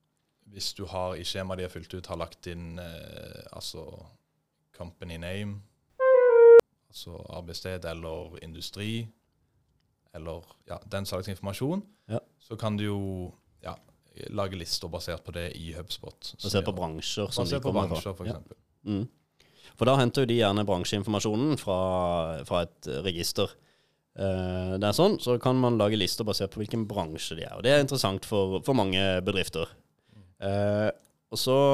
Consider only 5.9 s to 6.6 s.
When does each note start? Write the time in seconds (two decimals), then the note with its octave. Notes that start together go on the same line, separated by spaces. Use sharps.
5.99 C5
6.14 B4
6.29 A#4